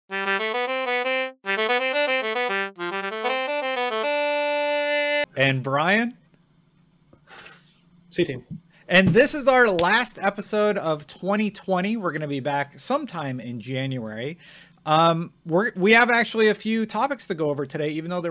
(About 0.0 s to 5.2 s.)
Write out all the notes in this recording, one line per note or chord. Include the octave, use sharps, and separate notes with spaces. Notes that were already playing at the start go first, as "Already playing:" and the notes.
G3
G3
A3
B3
C4
B3
C4
G3
A3
B3
C4
D4
C4
A3
B3
G3
F3
G3
G3
A3
B3
C4
D4
C4
B3
A3
D4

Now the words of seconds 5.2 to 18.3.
And Brian. C Team. And this is our last episode of 2020. We're going to be back sometime in January. Um, we we have actually a few topics to go over today, even though there